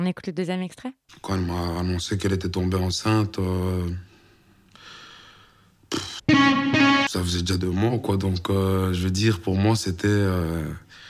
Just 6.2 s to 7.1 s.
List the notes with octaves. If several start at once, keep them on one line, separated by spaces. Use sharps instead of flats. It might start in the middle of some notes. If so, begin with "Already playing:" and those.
D#4
C#4
D#4
C#4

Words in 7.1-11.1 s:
ça faisait déjà deux mois, quoi. Donc, euh, je veux dire, pour moi, c'était. euh,